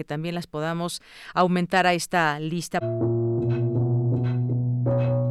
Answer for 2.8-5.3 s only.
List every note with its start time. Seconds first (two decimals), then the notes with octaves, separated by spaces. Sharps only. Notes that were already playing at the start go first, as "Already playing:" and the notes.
Already playing: A#2 E5
3.01 A#2
3.38 B2
3.75 B2
4.12 B2
4.49 B2
4.86 B2 C#5
5.05 C#5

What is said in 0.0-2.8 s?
también las podamos aumentar a esta lista.